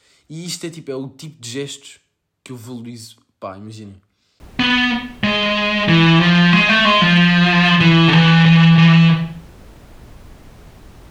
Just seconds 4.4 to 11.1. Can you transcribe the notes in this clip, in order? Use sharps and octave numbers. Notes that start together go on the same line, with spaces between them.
B3
G#3
E3
F3
G#3
A3
G#3
F3
E3
D3
E3
E3
E3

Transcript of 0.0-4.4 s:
E isto é tipo, é o tipo de gestos que eu valorizo. Pá, imaginem.